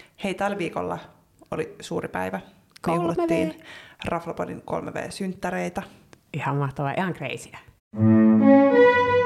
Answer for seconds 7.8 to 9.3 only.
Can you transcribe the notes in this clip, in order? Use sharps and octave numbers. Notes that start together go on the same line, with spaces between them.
A2
C#4
B4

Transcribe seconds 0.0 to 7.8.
hei, tällä viikolla oli suuri päivä. Me 3V. juhlittiin Raflapodin 3V-synttäreitä. Ihan mahtavaa, ihan crazyä.